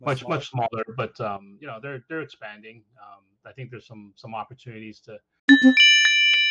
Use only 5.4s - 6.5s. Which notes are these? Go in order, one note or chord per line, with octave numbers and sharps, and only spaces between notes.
C#4 A6
C4
D7 F#7
A6
D7 F#7